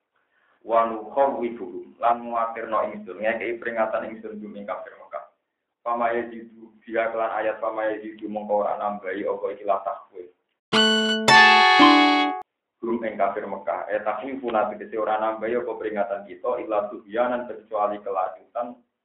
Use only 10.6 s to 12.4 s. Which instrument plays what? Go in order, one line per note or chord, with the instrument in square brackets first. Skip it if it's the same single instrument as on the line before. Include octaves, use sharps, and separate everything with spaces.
[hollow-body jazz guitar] A3 [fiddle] F#6
[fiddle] F#4 G#4 [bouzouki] A5
[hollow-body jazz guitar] D4 E4 C6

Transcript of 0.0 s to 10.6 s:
Wa nukhawi dulu lan muatirno ingsun ngekei peringatan ingsun bumi kafir Mekah. Pamaya jidu dia kelan ayat pamaya jidu mongko ora nambahi apa iki latah kowe.